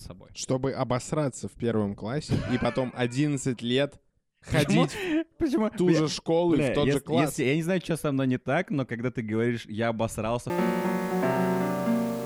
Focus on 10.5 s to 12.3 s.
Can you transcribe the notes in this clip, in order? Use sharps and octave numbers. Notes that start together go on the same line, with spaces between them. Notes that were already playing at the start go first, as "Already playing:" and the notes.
Already playing: F3 D4
F#3 A#3
F#3 A#3
F#3
C3
F#3
D4
A#3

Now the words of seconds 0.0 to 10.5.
собой. Чтобы обосраться в первом классе и потом 11 лет? Ходить Почему? в ту же школу и в тот же класс. если- я не знаю, что со мной не так, но когда ты говоришь, я обосрался